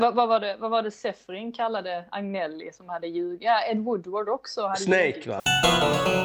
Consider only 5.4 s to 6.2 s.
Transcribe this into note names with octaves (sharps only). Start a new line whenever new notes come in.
F#5 A5
F3 B3 E4 F5 C6 C#6
D3
C#5
F#3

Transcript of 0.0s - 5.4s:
vad, vad var det, vad var det Sefrin kallade Agnelli som hade ljugit? Ja, Ed Woodward också hade Snake, ljugit va?